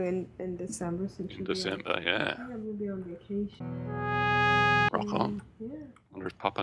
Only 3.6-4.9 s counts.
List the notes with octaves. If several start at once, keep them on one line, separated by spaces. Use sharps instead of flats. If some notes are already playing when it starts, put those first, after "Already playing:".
Already playing: E2 B2 F#3
G#4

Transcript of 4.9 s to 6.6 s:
Rock on. Yeah. wonder if Papa